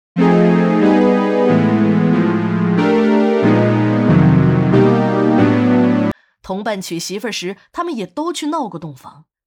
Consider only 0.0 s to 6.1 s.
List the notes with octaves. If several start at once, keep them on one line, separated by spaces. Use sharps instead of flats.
F3 A3 C4 D#4 G#4
G3 B3 D#4 G#4 B4
A2 E3 G#3 B3
A2 F3 G#3
A3 D4 G4 A#4
A#2 F3 G#3 B3 D#4
F2 C3 D#3 F#3
B2 G3 A#3 D#4 G4
A2 F#3 B3 D4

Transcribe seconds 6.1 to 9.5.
同伴娶媳妇时，他们也都去闹过洞房，